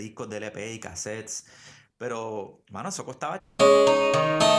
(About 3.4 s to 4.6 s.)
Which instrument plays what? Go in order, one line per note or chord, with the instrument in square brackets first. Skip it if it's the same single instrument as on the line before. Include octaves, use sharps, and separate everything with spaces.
[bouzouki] G#3 [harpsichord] C#4
[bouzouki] D#4
D#3
[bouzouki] A3 [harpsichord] D#4